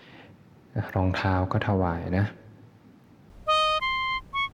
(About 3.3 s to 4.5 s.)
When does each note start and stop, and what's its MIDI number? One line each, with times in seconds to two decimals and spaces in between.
3.47 3.78 75
3.81 4.17 84
4.33 4.45 85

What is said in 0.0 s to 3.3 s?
รองเท้าก็ถวายนะ